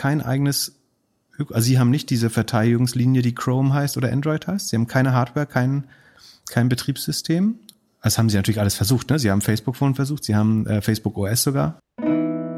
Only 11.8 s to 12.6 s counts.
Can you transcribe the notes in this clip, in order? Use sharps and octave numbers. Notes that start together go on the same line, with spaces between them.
E3 B3 D#4